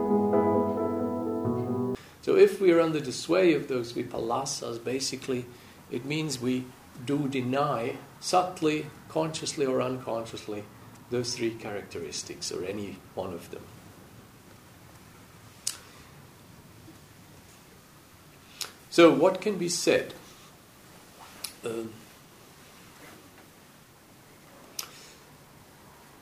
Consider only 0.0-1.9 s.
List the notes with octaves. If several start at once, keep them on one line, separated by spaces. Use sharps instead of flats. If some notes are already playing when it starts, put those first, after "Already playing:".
Already playing: G#3 B3 E4 G#4
G#3
B3 E4 G#4
B3
E4 A4
B3
E4 A4
B2
G3 B3